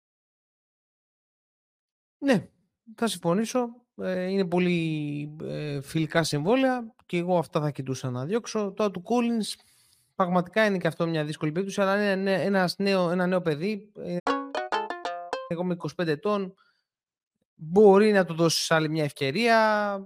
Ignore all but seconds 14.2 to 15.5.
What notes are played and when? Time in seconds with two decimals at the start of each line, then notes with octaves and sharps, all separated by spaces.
14.27 C#4 B4 C#5
14.55 F#4 D#5
14.72 G#3 F4 A4
14.90 F4
15.05 F3
15.33 C5